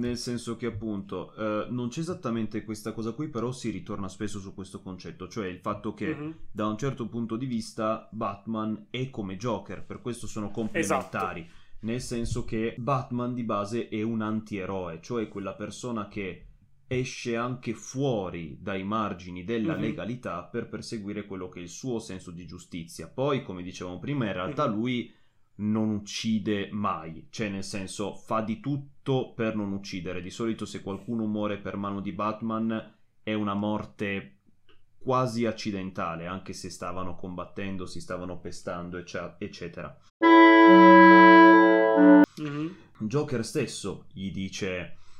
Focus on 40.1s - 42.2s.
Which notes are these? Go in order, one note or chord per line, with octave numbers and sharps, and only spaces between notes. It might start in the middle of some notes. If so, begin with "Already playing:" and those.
A2 E4
F#3
A2
A2
F#3 D4